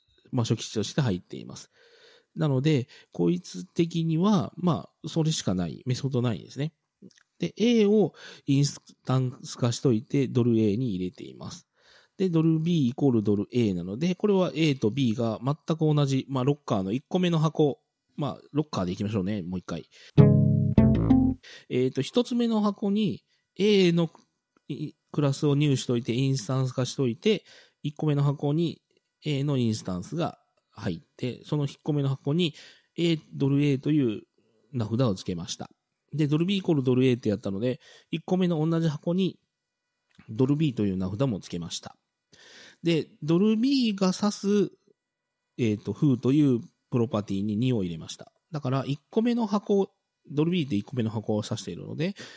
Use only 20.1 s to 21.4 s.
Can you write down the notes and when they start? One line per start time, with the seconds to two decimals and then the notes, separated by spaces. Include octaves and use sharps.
20.17 G#2 C#3 E3 G#3
20.77 C#2 F#2 C3 A3
20.95 A1
21.10 F1 A#3 C4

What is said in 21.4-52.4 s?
えっ、ー、と、1つ目の箱に A の クラスを入手しといて、インスタンス化しといて、1個目の箱に A のインスタンスが 入って、その1個目の箱に A ドル A という 名札を付けました。で、ドル B イコールドル A ってやったので、1個目の同じ箱に ドル B という名札も付けました。で、ドル B が指す、えっ、ー、と、風という プロパティに2を入れました。だから、1個目の箱、ドル B って1個目の箱を指しているので、